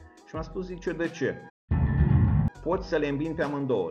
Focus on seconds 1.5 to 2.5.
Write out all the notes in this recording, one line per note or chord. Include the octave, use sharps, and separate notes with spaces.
F1 D#2 C3 A3
C#2 G2
F#1 C#2 D#3 F3
F2 A#2 D3 G#3
G#1 D2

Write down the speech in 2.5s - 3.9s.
Poți să le îmbin pe amândouă.